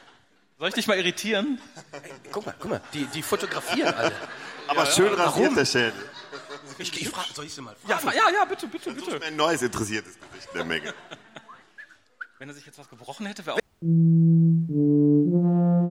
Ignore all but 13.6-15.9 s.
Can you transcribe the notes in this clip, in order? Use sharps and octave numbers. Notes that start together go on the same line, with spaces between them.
E3
D3
F3